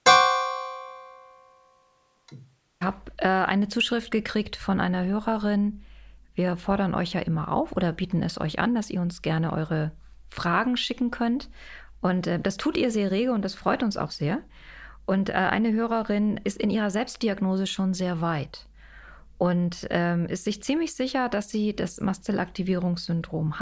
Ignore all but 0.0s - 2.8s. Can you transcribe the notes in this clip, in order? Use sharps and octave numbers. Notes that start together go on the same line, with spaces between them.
C5 F#5 G5 C#6 D6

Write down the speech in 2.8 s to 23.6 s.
habe äh, eine Zuschrift gekriegt von einer Hörerin. Wir fordern euch ja immer auf oder bieten es euch an, dass ihr uns gerne eure Fragen schicken könnt. Und äh, das tut ihr sehr rege und das freut uns auch sehr. Und äh, eine Hörerin ist in ihrer Selbstdiagnose schon sehr weit und ähm, ist sich ziemlich sicher, dass sie das Mastzellaktivierungssyndrom